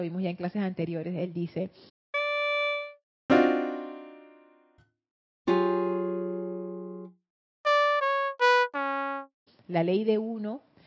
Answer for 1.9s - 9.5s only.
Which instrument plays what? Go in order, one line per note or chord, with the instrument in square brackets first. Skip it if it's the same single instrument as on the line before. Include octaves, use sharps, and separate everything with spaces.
[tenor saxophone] D5
[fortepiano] C4 D4 D#4 F4 F#4
[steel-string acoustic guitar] F#3 F4 G4 G#4 C#5 G#5
[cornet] D5
C#5
B4
C#4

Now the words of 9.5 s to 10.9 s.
la ley de uno,